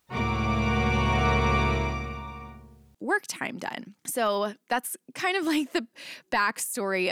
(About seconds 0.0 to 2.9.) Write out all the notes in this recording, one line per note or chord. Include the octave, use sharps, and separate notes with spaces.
C#2 A2 A#3 F#4 A#5 D6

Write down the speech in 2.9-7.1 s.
work time done. So that's kind of like the backstory